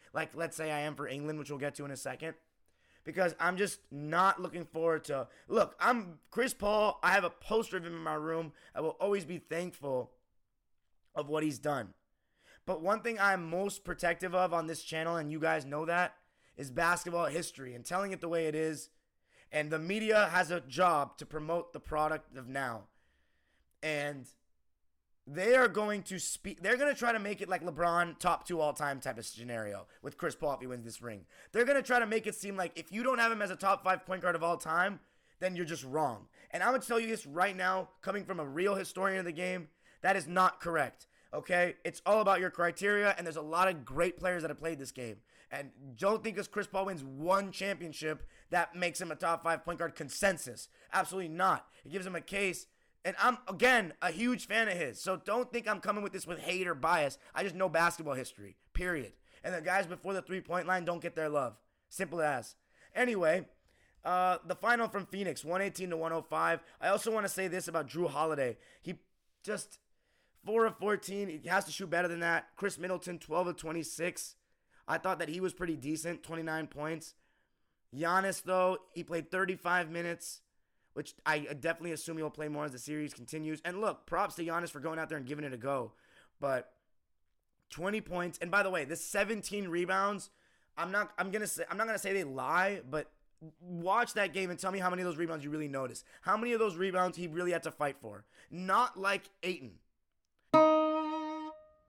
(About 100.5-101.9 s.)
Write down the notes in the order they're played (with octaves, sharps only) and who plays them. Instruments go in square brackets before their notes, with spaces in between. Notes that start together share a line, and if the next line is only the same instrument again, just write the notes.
[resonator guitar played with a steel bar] D#4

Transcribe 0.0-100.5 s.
Like let's say I am for England, which we'll get to in a second. Because I'm just not looking forward to look, I'm Chris Paul. I have a poster of him in my room. I will always be thankful of what he's done. But one thing I'm most protective of on this channel, and you guys know that, is basketball history and telling it the way it is. And the media has a job to promote the product of now. And they are going to speak, they're going to try to make it like LeBron top two all time type of scenario with Chris Paul if he wins this ring. They're going to try to make it seem like if you don't have him as a top five point guard of all time, then you're just wrong. And I'm going to tell you this right now, coming from a real historian of the game, that is not correct. Okay, it's all about your criteria, and there's a lot of great players that have played this game. And don't think because Chris Paul wins one championship that makes him a top five point guard consensus. Absolutely not. It gives him a case. And I'm again a huge fan of his, so don't think I'm coming with this with hate or bias. I just know basketball history. Period. And the guys before the three point line don't get their love. Simple as. Anyway, uh, the final from Phoenix, 118 to 105. I also want to say this about Jrue Holiday. He just 4 of 14. He has to shoot better than that. Khris Middleton, 12 of 26. I thought that he was pretty decent, 29 points. Giannis, though, he played 35 minutes, which I definitely assume he'll play more as the series continues. And look, props to Giannis for going out there and giving it a go. But 20 points. And by the way, this 17 rebounds, I'm not I'm gonna say I'm not gonna say they lie, but watch that game and tell me how many of those rebounds you really notice. How many of those rebounds he really had to fight for. Not like Ayton